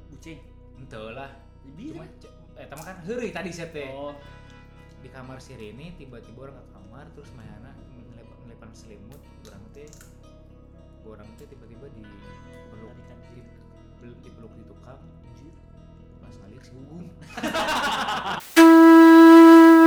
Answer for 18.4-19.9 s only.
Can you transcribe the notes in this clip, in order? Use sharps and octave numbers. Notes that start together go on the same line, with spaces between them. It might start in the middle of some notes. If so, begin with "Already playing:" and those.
E4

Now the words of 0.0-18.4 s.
Bucing. ente lah Lebih cuma eh teman kan heri tadi teh Oh. Di kamar si Rini tiba-tiba orang ke kamar terus mainan ngelepan ngelepan selimut orang teh orang teh tiba-tiba di peluk di, pel- dipeluk di tukang Anjir. pas ngalik si gugum